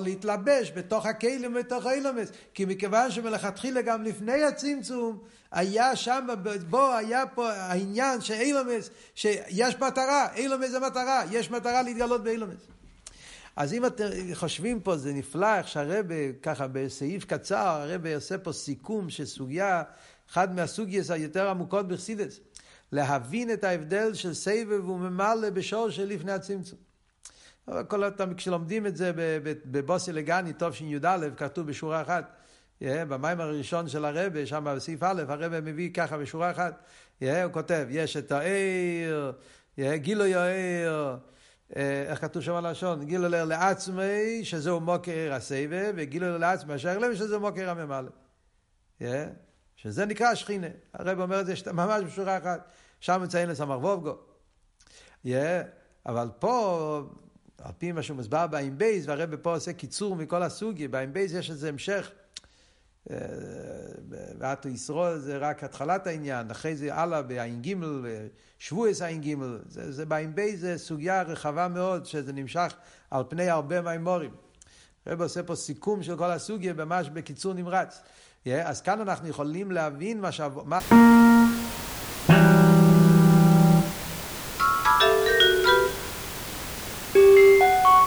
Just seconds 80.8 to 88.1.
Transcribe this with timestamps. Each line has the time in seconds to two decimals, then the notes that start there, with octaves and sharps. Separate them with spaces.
80.91 A#3
82.30 E3 F#3 G3
84.60 C#6 E6 F6
84.85 A5 B5 D6 E6 F6 G#6
85.00 G4 A4 E5 F5
85.26 A#4 G6 A#6
85.40 F#4
85.64 G4 B4 B5 F6
87.15 G4
87.37 C7
87.61 F#5
87.85 C#6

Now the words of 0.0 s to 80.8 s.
להתלבש בתוך הכלים ובתוך האילומס. כי מכיוון שמלכתחילה גם לפני הצמצום, היה שם, בו היה פה העניין שאילומס, שיש מטרה, אילומס זה מטרה, יש מטרה להתגלות באילומס. אז אם אתם חושבים פה, זה נפלא איך שהרבה, ככה בסעיף קצר, הרבה עושה פה סיכום של סוגיה, אחד מהסוגיות היותר עמוקות בחסידס. להבין את ההבדל של סבב וממלא בשור של לפני הצמצום. כל אותם, כשלומדים את זה בבוסי לגני, טוב שי"א, כתוב בשורה אחת. Yeah, במים הראשון של הרבה, שם בסעיף א', הרבה מביא ככה בשורה אחת. Yeah, הוא כותב, יש את העיר, yeah, גילוי העיר, uh, איך כתוב שם הלשון? גילוי העיר לעצמי, שזהו מוקר הסבב, וגילוי העיר לעצמי אשר להם, שזהו מוקר הממלא. שזה נקרא שכינה. הרב אומר את זה ממש בשורה אחת. שם מציין לסמר וובגו. Yeah, אבל פה, על פי מה שהוא מסבר באיים בייס, והרב פה עושה קיצור מכל הסוגי, באיים בייס יש איזה המשך. ואתו ישרוד זה רק התחלת העניין, אחרי זה הלאה בעין גימל, שבועס עין גימל, זה, זה בעין בי זה סוגיה רחבה מאוד שזה נמשך על פני הרבה מימורים. הרב עושה פה סיכום של כל הסוגיה ממש בקיצור נמרץ. Yeah, אז כאן אנחנו יכולים להבין מה, שב... מה